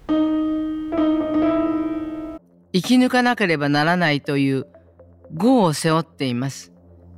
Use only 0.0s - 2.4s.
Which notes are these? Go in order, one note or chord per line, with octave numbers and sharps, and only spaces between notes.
D#4
E4
D#4
D#4
D#4
E4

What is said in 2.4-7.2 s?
生き抜かなければならないという業を背負っています。